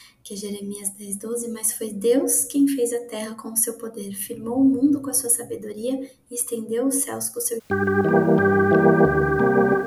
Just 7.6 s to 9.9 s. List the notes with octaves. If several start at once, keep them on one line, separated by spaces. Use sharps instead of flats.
G2 G4
G4
E3 G3 A#3 G4
G2 G4
E3 G3 A#3
D2
C3 G3 A#3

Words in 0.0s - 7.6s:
que é Jeremias 10, 12, mas foi Deus quem fez a terra com o seu poder, firmou o mundo com a sua sabedoria e estendeu os céus com o seu